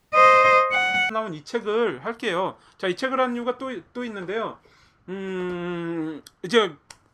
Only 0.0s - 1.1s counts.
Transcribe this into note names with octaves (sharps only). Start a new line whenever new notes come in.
C5 D#5
F#5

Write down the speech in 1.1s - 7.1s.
나온 이 책을 할게요. 자이 책을 한 이유가 또또 있는데요. 음 이제